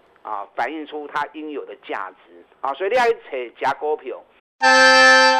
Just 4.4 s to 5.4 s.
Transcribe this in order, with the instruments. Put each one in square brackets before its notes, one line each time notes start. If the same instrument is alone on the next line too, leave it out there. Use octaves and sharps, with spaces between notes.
[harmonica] C4 G5 A5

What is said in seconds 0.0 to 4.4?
啊反映出它应有的价值。啊，所以你要扯加股票，